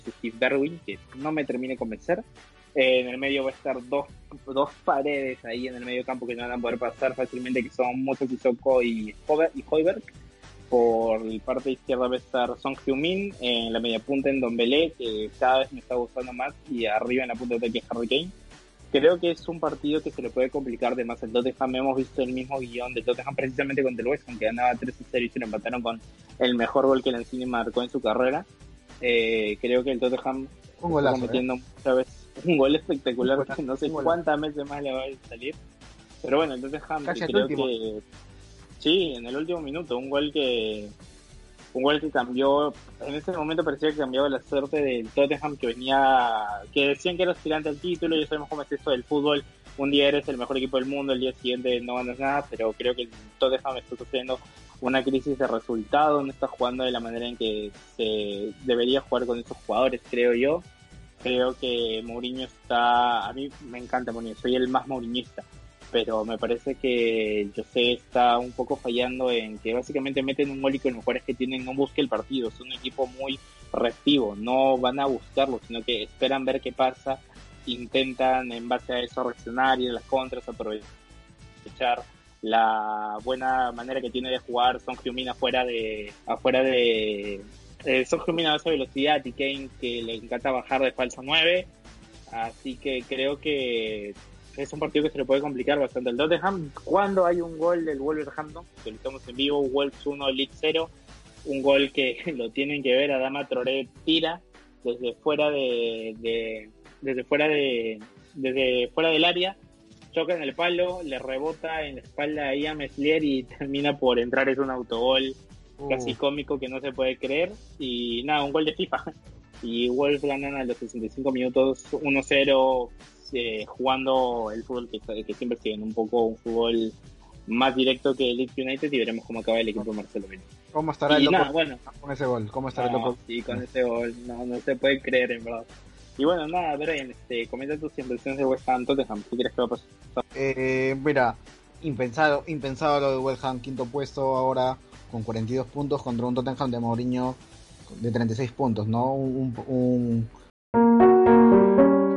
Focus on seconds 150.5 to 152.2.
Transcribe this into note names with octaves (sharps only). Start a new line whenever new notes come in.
A#3
F#4
A#3
G3
C#4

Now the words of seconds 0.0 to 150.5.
Steve Darwin, que no me termine de convencer en el medio va a estar dos, dos paredes ahí en el medio campo que no van a poder pasar fácilmente, que son Moto Sissoko y, y Hoiberg. Por la parte izquierda va a estar Song Heung-min, en la media punta en Don Belé, que cada vez me está gustando más, y arriba en la punta de ataque Harry Kane. Creo que es un partido que se le puede complicar de más. El Tottenham hemos visto el mismo guion de Tottenham precisamente contra el West Ham, que ganaba 3 0 y se lo empataron con el mejor gol que Lanzini marcó en su carrera. Eh, creo que el Tottenham está cometiendo ¿eh? muchas veces un gol espectacular, no sé cuántas veces más le va a salir. Pero bueno, entonces Ham creo que sí, en el último minuto, un gol que un gol que cambió, en ese momento parecía que cambiaba la suerte del Tottenham que venía, que decían que era aspirante al título, ya sabemos cómo es esto del fútbol, un día eres el mejor equipo del mundo, el día siguiente no ganas nada, pero creo que el Tottenham está sufriendo una crisis de resultado, no está jugando de la manera en que se debería jugar con esos jugadores, creo yo. Creo que Mourinho está, a mí me encanta Mourinho, soy el más mouriñista, pero me parece que José está un poco fallando en que básicamente meten un gol y que los que tienen no busque el partido, es un equipo muy reactivo, no van a buscarlo, sino que esperan ver qué pasa, intentan en base a eso reaccionar y en las contras aprovechar echar la buena manera que tiene de jugar Son Heung-min afuera de afuera de eh, Son Heung-min a esa velocidad y Kane que le encanta bajar de falsa 9 así que creo que es un partido que se le puede complicar bastante el Tottenham cuando hay un gol del Wolverhampton que lo estamos en vivo Wolves 1 Leeds 0 un gol que lo tienen que ver Adama Traoré tira desde fuera de, desde fuera de desde fuera del área choca en el palo, le rebota en la espalda a Ian Meslier y termina por entrar. Es un autogol casi cómico que no se puede creer. Y nada, un gol de FIFA. Y Wolves ganan a los 65 minutos 1-0 eh, jugando el fútbol que, que siempre siguen, un poco un fútbol más directo que el Leeds United y veremos cómo acaba el equipo de Marcelo ¿Cómo estará el loco bueno, con ese gol? ¿Cómo estará el loco? Sí, con ese gol, no, no se puede creer en verdad. Y bueno, nada, Brian, este, comenta tus impresiones de West Ham Tottenham. ¿Qué crees que va a pasar? Eh, mira, impensado, impensado lo de West Ham, quinto puesto ahora con 42 puntos contra un Tottenham de Mourinho de 36 puntos, ¿no? Un, un,